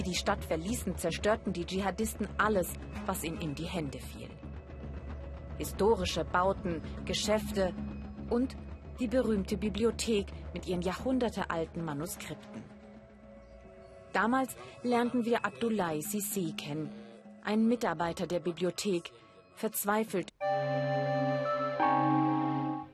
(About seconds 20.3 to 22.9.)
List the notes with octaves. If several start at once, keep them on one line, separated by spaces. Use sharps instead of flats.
C#3 C4 D5 G5
E6
D#4 G5 G#5 C#6